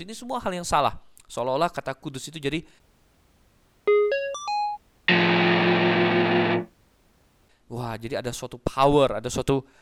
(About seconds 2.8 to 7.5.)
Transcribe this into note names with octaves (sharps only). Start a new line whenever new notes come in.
G#4
C#5
D6
G#5
A2 F3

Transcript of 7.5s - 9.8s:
wah jadi ada suatu power, ada suatu